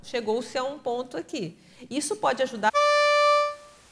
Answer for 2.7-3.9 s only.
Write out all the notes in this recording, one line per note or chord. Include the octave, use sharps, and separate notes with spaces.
D5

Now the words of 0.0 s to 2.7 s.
chegou-se a um ponto aqui. Isso pode ajudar